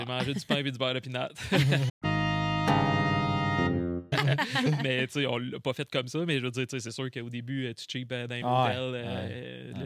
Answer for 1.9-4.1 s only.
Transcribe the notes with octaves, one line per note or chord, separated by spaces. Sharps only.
G#1 D#3 D#5 F5 A#5
G2 C#3
F2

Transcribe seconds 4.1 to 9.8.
mais tu sais, on l'a pas fait comme ça. Mais je veux dire, c'est sûr qu'au début, euh, tu cheap euh, dans les Ah ouais, hôtels euh, ouais.